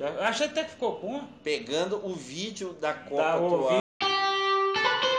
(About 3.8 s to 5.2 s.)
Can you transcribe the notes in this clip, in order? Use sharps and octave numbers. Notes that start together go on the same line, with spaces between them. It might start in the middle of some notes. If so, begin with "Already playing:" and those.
G4
A4
B4
C5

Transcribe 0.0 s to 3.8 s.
Eu Achei até que ficou bom. Pegando o vídeo da Copa Tá, o atual.